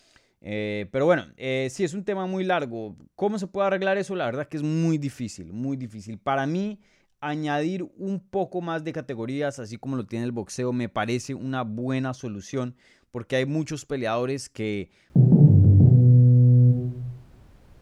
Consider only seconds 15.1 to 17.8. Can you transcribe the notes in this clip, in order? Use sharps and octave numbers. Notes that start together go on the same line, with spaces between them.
B2
D3
G2
G2
B2